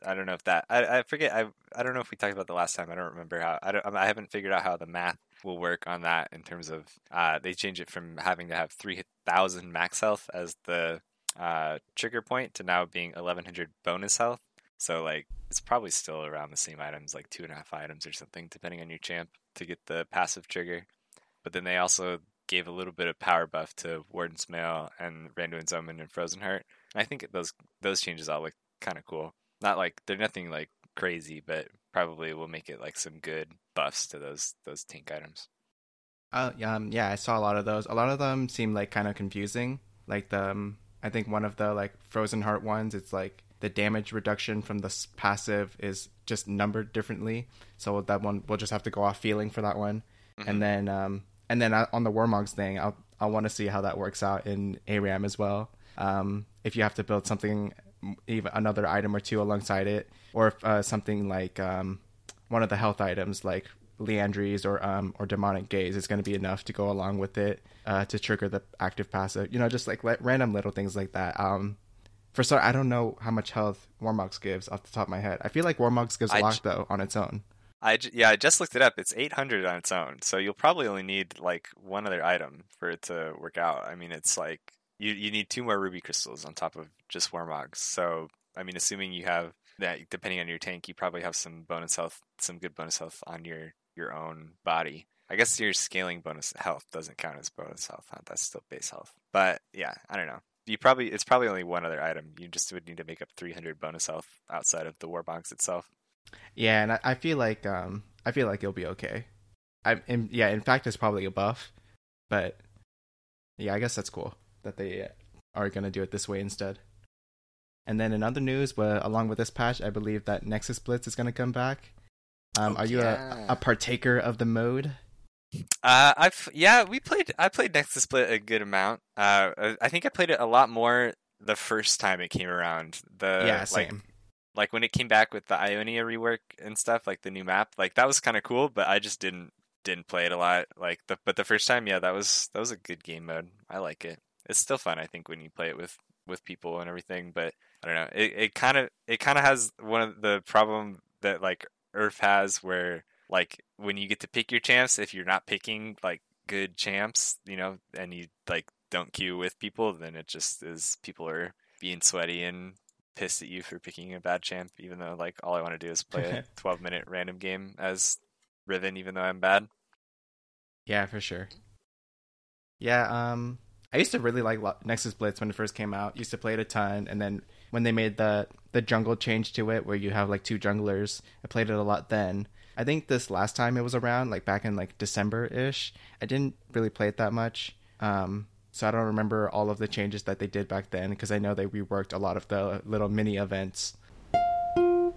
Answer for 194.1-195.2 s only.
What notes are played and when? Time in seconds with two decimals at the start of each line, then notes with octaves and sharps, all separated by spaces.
194.34 F5
194.76 F4